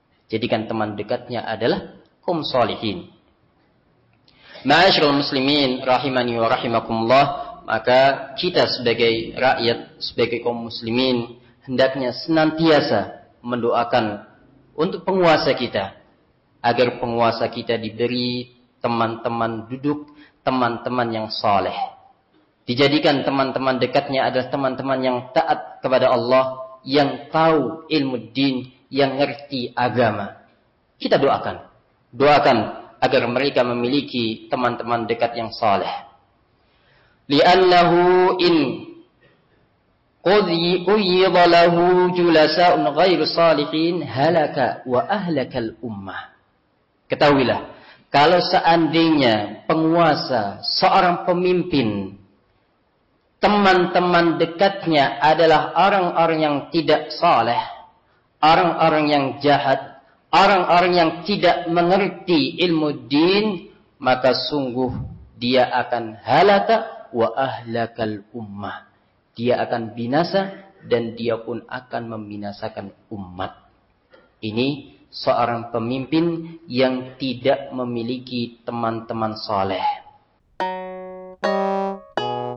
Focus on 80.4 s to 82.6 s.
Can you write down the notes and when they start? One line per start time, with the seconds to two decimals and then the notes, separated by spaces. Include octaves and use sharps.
80.60 F#3
81.44 G3 C#5 D#5
82.17 B2 G#4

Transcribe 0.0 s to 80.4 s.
Jadikan teman dekatnya adalah kaum salihin. Ma'asyiral muslimin rahimani wa rahimakumullah, maka kita sebagai rakyat, sebagai kaum muslimin hendaknya senantiasa mendoakan untuk penguasa kita agar penguasa kita diberi teman-teman duduk, teman-teman yang soleh. Dijadikan teman-teman dekatnya adalah teman-teman yang taat kepada Allah, yang tahu ilmu din, yang ngerti agama. Kita doakan. Doakan agar mereka memiliki teman-teman dekat yang soleh. Liannahu in قُيِّضَ له جُلَسَاءٌ غَيْرُ صَالِحِينَ هَلَكَ وَأَهْلَكَ الْأُمَّةِ Ketahuilah, kalau seandainya penguasa, seorang pemimpin, teman-teman dekatnya adalah orang-orang yang tidak saleh, orang-orang yang jahat, orang-orang yang tidak mengerti ilmu din, maka sungguh dia akan halaka wa ahlakal ummah. Dia akan binasa dan dia pun akan membinasakan umat. Ini seorang pemimpin yang tidak memiliki teman-teman soleh